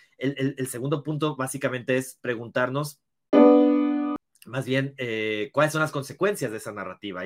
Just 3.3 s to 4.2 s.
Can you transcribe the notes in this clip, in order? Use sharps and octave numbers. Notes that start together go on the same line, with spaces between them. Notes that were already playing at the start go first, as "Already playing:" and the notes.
B3 D4